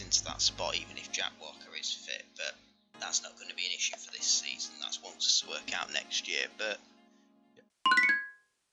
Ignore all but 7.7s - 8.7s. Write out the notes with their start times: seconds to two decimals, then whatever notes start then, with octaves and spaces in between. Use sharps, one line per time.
7.86 C6
7.91 F#6
7.97 B6
8.03 C#7
8.09 G#6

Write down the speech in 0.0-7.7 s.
into that spot even if Jack Walker is fit, but that's not going to be an issue for this season. That's one to work out next year. But, yeah,